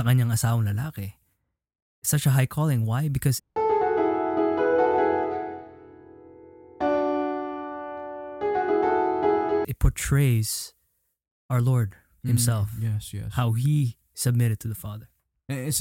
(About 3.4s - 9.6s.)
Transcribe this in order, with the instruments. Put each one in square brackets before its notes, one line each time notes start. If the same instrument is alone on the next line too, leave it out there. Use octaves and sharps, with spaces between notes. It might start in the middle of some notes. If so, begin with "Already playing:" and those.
[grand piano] A4
G#4
F#4 A4
E4 G#4
E4 G#4
G#4 B4
F#4 A4
F#4
E4 G#4
D4 F#4
G#4
F#4
E4 G#4
F#4 A4
E4 G#4
G#4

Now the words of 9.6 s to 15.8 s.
it portrays our Lord himself. Mm, yes, yes. How he submitted to the Father. It's